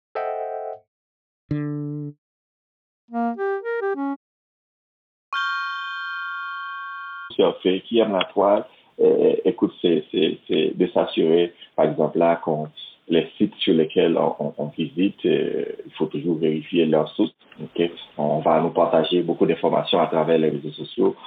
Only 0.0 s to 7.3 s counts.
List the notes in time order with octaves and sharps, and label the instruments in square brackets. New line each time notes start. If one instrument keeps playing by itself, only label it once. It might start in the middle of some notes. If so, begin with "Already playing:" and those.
[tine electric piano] A4 C5 D#5 E5 F#5 G5
[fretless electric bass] D3
[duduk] A#3
G4
A#4
G4
C#4
[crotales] C#6 F6 G6 G7